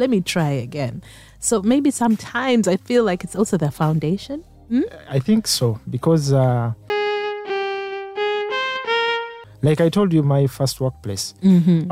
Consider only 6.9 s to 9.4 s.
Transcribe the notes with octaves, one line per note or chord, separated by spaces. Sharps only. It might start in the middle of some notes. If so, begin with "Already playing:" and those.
Already playing: G#4
G4
G#4
C5
A#4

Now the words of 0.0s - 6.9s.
Let me try again. So maybe sometimes I feel like it's also the foundation. I think so because, uh,